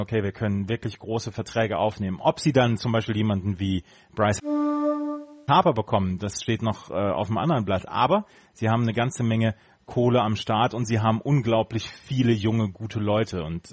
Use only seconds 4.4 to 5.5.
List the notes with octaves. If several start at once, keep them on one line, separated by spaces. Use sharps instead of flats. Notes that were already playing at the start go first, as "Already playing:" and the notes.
D4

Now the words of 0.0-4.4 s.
okay, wir können wirklich große Verträge aufnehmen. Ob sie dann zum Beispiel jemanden wie Bryce